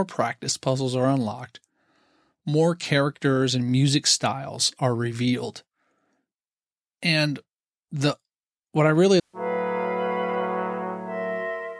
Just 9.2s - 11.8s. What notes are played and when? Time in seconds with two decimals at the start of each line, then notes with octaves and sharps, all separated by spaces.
9.35 A2 F#3 B4 F5 B5
11.04 A#4 E5 C6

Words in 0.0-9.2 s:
practice puzzles are unlocked, more characters and music styles are revealed. And the what I really